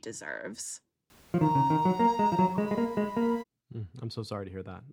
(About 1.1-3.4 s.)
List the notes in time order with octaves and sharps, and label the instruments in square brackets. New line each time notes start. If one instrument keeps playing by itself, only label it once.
[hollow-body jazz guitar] F3
[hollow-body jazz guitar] D#3 [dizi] A#5
[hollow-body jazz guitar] C#3
D#3
F#3
A#3
G#3
F3
F#3
[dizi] C#6
[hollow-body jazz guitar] G#3 [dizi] B5
[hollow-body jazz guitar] G#3
A#3
G#3
A#3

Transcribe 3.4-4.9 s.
Mm, I'm so sorry to hear that.